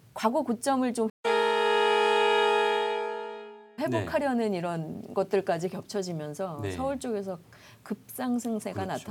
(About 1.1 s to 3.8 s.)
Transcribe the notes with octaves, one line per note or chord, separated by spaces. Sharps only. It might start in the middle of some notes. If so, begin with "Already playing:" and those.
A3 G#4 A#4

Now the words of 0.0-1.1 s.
과거 고점을 좀